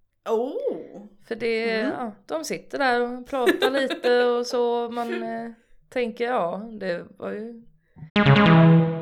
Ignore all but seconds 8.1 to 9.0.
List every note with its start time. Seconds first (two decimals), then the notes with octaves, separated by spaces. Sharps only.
8.16 G#3
8.26 C#3
8.36 G#3
8.46 E3